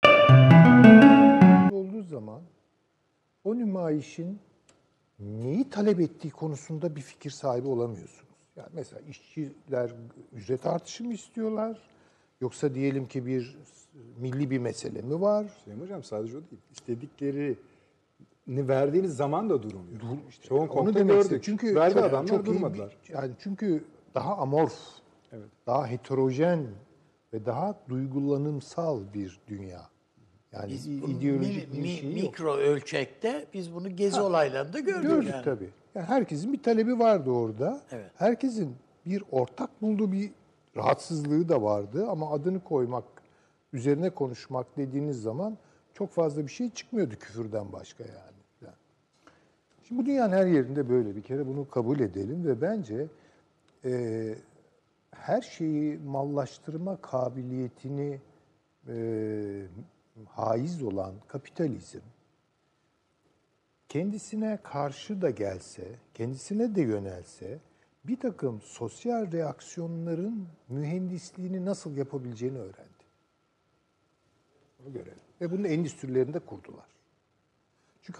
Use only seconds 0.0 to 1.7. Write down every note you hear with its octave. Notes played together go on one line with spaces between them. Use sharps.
D5
C3
E3
B3
A3
C#4
F#3